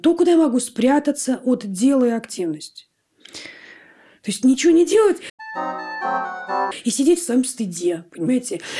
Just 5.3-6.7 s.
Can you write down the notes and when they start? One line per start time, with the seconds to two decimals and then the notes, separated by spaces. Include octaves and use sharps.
5.39 A5
5.55 F#3 C4 D#4 A#5
5.78 A5
6.01 F#3 A3 C4 F#4 G5
6.25 F#5
6.48 G3 C4 F#4 A5